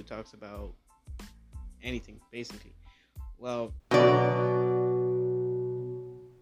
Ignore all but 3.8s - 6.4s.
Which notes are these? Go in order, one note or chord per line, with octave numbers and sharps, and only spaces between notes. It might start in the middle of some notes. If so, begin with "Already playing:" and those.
B2 F#3 D5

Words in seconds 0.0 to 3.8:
talks about anything, basically. Well,